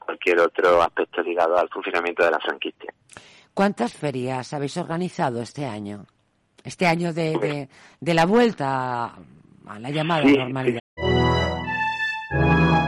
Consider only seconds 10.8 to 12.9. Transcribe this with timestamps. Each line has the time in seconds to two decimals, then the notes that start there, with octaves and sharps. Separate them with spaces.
10.97 E2 B2 F#3 B5
11.64 A5
12.30 D#2 C#3 E3 G#5